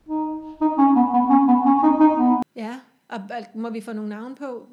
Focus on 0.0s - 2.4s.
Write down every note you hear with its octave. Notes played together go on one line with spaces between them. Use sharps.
D#4
D#4
C#4
B3
B3
C#4
B3
C#4
C#4
D#4
D#4
B3